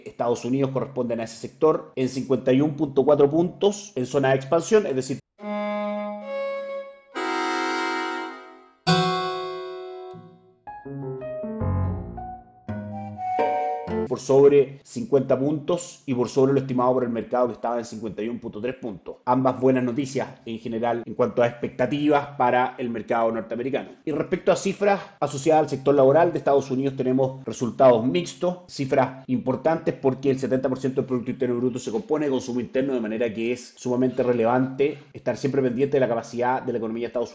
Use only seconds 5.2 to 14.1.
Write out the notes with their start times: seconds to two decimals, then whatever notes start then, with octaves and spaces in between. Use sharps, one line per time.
5.41 G#3
6.24 C#5
7.15 C4 E4 F#4 G#4 A#4 C5
8.87 E4 F#4 B4 C5
10.67 G#5
10.85 C#3
11.02 C3
11.21 D#5
11.43 A3
11.60 F#1
11.84 A#1
12.17 F#5
12.69 G#2
12.93 G5
13.17 F#5
13.39 A#4 C5 D5
13.87 F2 A3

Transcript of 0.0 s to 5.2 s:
Estados Unidos corresponden a ese sector, en 51.4 puntos en zona de expansión, es decir,